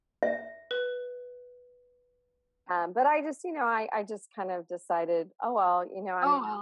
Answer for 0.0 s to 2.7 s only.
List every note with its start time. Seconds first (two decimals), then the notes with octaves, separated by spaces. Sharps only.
0.23 E5
0.71 B4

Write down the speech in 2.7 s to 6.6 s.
Um, but I just, you know, I, I just kind of decided, oh well, you know, I mean, oh, well.